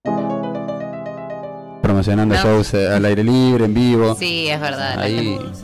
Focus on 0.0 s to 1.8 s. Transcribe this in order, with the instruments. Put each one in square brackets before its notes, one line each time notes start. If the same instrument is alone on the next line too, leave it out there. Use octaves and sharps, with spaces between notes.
[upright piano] C3 E3 G#3 [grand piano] D#5
[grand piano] D5
C#5
B4
D5
D5
D#5
E5
D#5
E5
D#5
D5